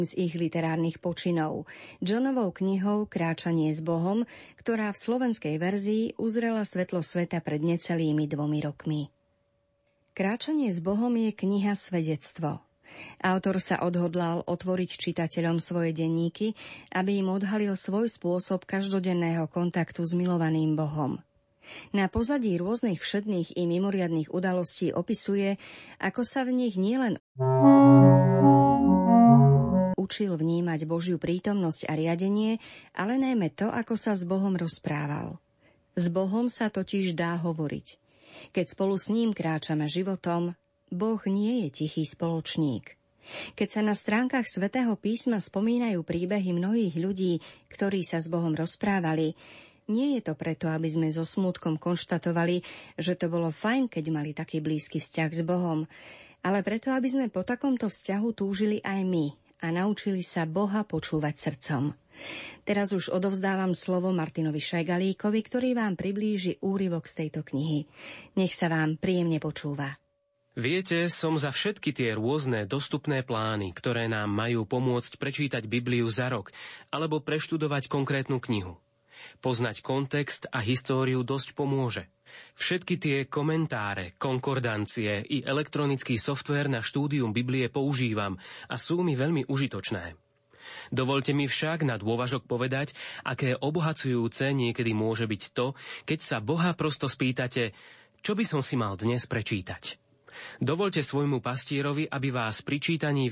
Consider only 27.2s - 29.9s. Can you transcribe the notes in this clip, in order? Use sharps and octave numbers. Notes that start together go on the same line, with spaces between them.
C3
C#4
C3
F#3
C3
C#4
D#2
F#3
A#3
C#3
D#2
F#3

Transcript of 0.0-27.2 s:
z ich literárnych počinov. Johnovou knihou Kráčanie s Bohom, ktorá v slovenskej verzii uzrela svetlo sveta pred necelými dvomi rokmi. Kráčanie s Bohom je kniha svedectvo. Autor sa odhodlal otvoriť čitateľom svoje denníky, aby im odhalil svoj spôsob každodenného kontaktu s milovaným Bohom. Na pozadí rôznych všedných i mimoriadných udalostí opisuje, ako sa v nich nielen